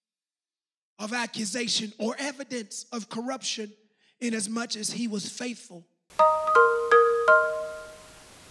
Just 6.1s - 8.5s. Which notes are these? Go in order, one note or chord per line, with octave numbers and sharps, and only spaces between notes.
D#5 A#5 D#6
D#6
A#4 C6 F6
A#4 D#6 G#6
D#5 C6 F6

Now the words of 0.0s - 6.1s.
of accusation or evidence of corruption, inasmuch as he was faithful.